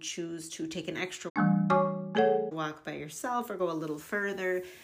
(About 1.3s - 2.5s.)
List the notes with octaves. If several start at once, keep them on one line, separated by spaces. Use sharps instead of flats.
E3 G3 A3 D4
F#4 C#5 G#5 C#6 D6
A3 G#4 A4 C#5 F#5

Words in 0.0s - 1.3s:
choose to take an extra